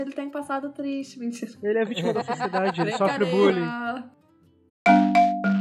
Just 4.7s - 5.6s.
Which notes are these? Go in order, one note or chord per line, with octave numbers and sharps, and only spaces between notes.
G3 B3 D4 F5
F5
G3